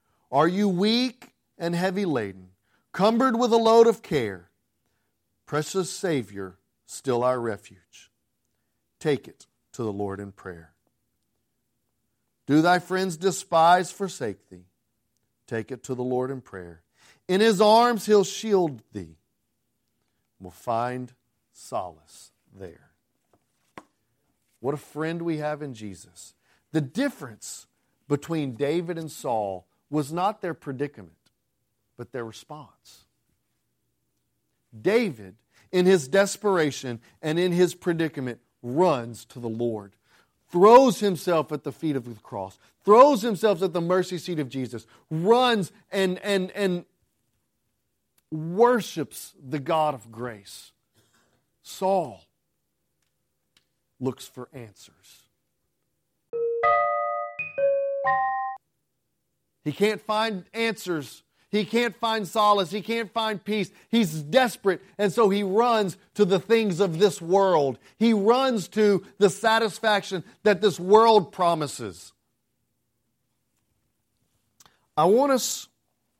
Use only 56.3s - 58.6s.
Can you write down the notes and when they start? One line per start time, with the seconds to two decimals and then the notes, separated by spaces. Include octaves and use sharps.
56.33 A#4
56.63 D5 F5 D#6 B6
57.39 D#7
57.58 C#5
58.04 G5 C6 A#6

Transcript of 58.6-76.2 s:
He can't find answers. He can't find solace. He can't find peace. He's desperate. And so he runs to the things of this world. He runs to the satisfaction that this world promises. I want us